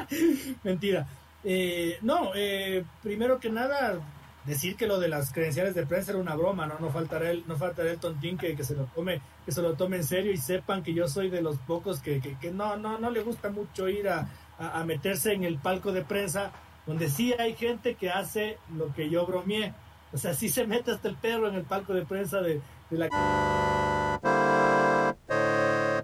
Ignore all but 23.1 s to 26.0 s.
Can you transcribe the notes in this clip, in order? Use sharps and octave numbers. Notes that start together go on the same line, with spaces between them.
D2 G2 D4 B5
D3 G3 A#3 E4 C5
A2 D3 C5 C#5 D#5